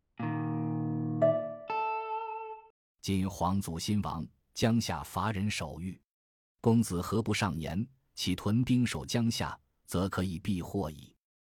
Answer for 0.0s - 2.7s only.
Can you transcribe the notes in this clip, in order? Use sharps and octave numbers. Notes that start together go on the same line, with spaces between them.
A#2 D#3
D5 E5
A4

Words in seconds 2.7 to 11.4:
今皇祖新亡，江夏乏人守御，公子何不上言？岂屯兵守江夏，则可以避祸矣。”